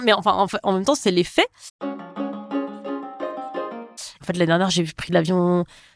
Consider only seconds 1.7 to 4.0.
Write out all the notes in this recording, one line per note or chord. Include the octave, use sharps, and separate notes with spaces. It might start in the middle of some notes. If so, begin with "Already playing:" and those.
G#3 C#4 F#4 C#5
F3
G#3 C#4 F#4 C#5
G#3
C#4 F4 G#4 C#5
G#3
C#4 F4 G#4 C#5
C4
F4 G#4 C5 D#5
C4
F4 G#4 C5 D#5
A#3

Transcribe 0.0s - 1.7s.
Mais enfin, en, fait- en même temps, c'est les faits.